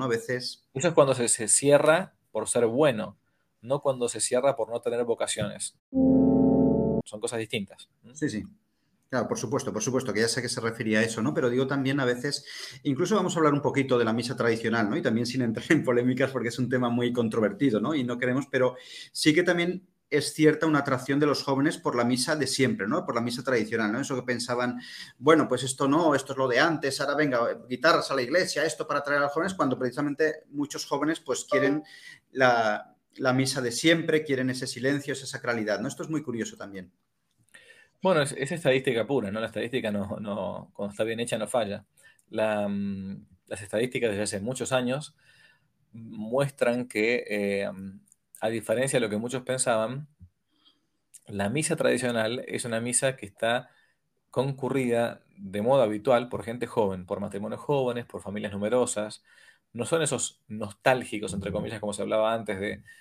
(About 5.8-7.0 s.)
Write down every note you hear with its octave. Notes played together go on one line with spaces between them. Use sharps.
D#2 C#3 F#3 A3 C4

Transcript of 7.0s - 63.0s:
Son cosas distintas. Sí, sí. Claro, por supuesto, por supuesto, que ya sé que se refería a eso, ¿no? Pero digo también a veces, incluso vamos a hablar un poquito de la misa tradicional, ¿no? Y también sin entrar en polémicas porque es un tema muy controvertido, ¿no? Y no queremos, pero sí que también es cierta una atracción de los jóvenes por la misa de siempre, ¿no? Por la misa tradicional, ¿no? Eso que pensaban, bueno, pues esto no, esto es lo de antes, ahora venga, guitarras a la iglesia, esto para atraer a los jóvenes, cuando precisamente muchos jóvenes pues quieren la, misa de siempre, quieren ese silencio, esa sacralidad. Esto es muy curioso también. Bueno, es, estadística pura, ¿no? La estadística no, no, cuando está bien hecha no falla. Mm, las estadísticas desde hace muchos años muestran que, eh, a diferencia de lo que muchos pensaban, la misa tradicional es una misa que está concurrida de modo habitual por gente joven, por matrimonios jóvenes, por familias numerosas. No son esos nostálgicos, entre comillas, como se hablaba antes,